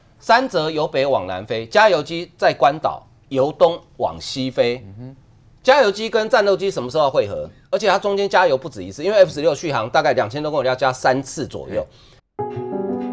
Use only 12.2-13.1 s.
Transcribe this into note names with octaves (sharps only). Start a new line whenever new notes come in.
B2 G#4
B2
G3
B3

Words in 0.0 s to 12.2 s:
三泽由北往南飞，加油机在关岛由东往西飞。加油机跟战斗机什么时候要会合？而且它中间加油不止一次，因为 F 十六续航大概两千多公里要加三次左右。